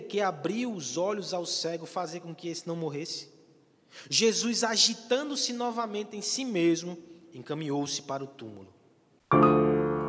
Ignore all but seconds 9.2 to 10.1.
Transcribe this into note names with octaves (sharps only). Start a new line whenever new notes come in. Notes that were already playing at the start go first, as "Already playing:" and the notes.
D2 D3 F3 D6
D#6